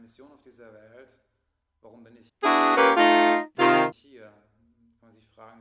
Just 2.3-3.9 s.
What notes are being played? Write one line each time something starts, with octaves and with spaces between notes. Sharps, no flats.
B3 D4 E4 F#4 G#4
A#3 C#4 F4 G4 A#4 B4
A3 D#4 F4
C3 D#3 F4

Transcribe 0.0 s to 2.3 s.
Mission auf dieser Welt? Warum bin ich